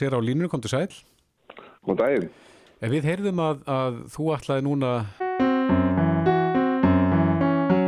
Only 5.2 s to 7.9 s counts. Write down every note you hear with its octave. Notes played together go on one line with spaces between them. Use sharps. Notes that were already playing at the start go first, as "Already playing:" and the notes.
Already playing: F#4
C4
F#2
E3
F#4
C4
F#2
E3
C#4
F#3